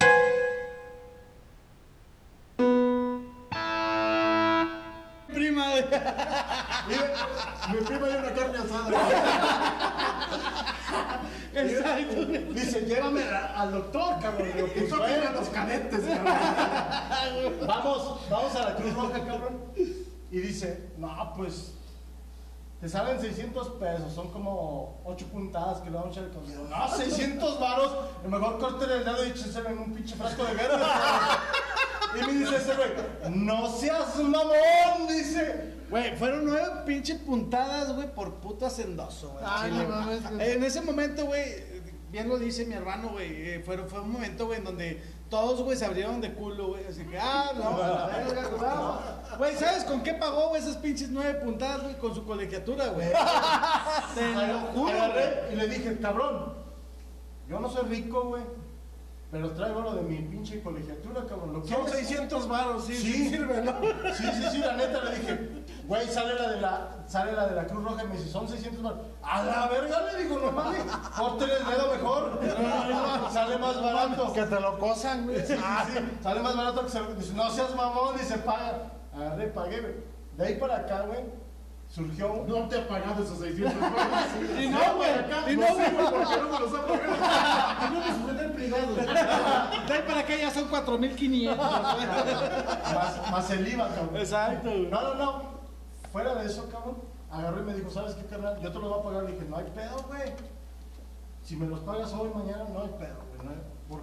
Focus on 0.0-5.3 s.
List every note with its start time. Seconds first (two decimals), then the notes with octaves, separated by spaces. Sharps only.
0.01 B4 C5 F#5 G#5
2.59 B3
3.53 E4 A5